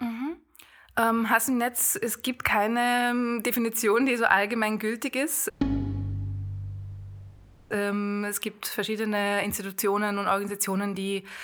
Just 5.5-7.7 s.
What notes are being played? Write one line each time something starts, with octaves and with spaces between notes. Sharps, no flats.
G1 C#4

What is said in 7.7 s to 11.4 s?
Ähm, es gibt verschiedene Institutionen und Organisationen, die